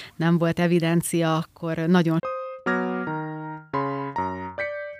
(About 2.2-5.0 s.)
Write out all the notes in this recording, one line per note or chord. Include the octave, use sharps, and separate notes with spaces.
C5 D#6
F#3 B3 D6 F6 G#6 A#6
D#3 A#5
C#3 C#5 B5 C6
F#2 A#5
D5 G6 B6 C#7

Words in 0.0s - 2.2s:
nem volt evidencia, akkor nagyon